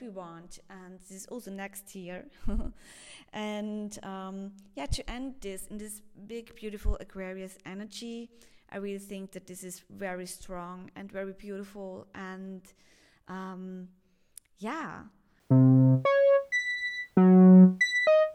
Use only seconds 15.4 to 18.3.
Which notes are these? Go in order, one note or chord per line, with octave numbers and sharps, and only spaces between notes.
C3
C#5
B6
F#3
B6
D#5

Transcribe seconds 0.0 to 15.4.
we want and this is also next year. And um, yeah to end this in this big beautiful aquarius energy i really think that this is very strong and very beautiful and um, yeah